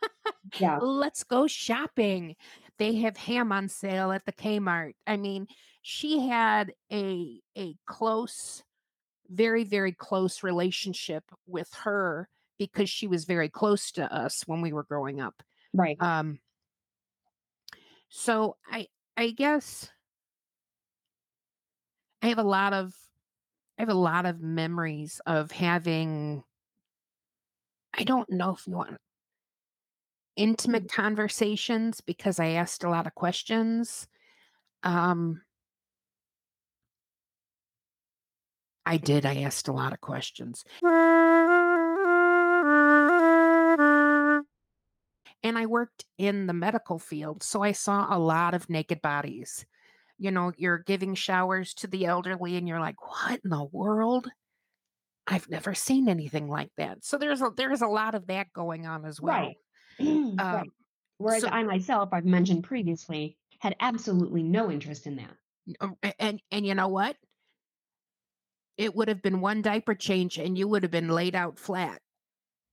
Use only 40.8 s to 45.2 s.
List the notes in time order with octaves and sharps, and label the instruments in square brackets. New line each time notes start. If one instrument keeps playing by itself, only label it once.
[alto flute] F4
E4
F4
E4
G4
F4
D4
F4
E4
D4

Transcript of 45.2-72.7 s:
And I worked in the medical field. So I saw a lot of naked bodies. You know, you're giving showers to the elderly and you're like, what in the world? I've never seen anything like that. So there's a there's a lot of that going on as well. Right. right. Um, Whereas so- I myself, I've mentioned previously, had absolutely no interest in that. Um, and and you know what? It would have been one diaper change and you would have been laid out flat